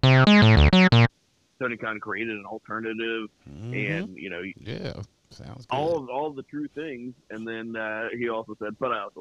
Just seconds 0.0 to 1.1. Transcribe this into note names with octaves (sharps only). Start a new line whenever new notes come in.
C3
G#3
A2
D2
F#3
A#2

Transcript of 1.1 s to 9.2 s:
Tony Khan created an alternative, and you know Yeah, sounds good. all of all the true things, and then uh, he also said, "But I also